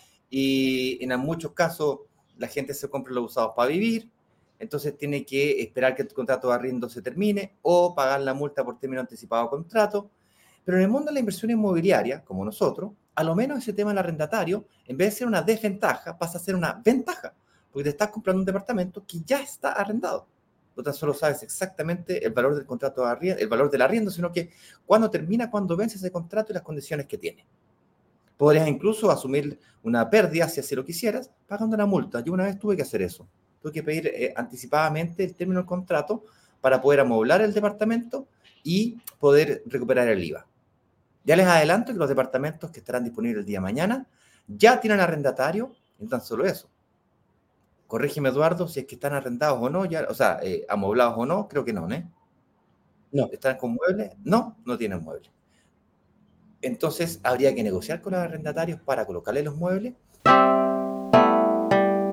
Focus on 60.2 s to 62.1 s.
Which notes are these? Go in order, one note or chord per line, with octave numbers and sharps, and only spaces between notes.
G3 C4 G4 E5
G3 A3 B3 E4
G3